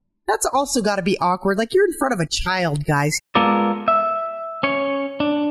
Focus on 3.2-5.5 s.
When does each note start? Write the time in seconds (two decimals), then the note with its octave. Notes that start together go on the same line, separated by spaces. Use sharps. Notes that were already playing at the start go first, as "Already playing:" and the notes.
3.35 G#3 B3 F4 A4 A#4 D5
3.88 E5
4.63 C#4 C#5
5.20 D4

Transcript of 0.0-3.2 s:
That's also got to be awkward. Like you're in front of a child, guys.